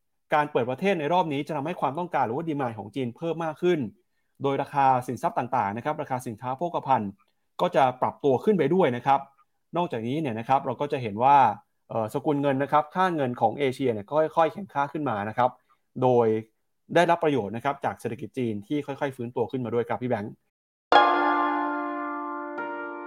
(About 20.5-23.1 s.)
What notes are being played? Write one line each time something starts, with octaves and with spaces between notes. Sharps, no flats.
D4 F4 F5 G#5
A#4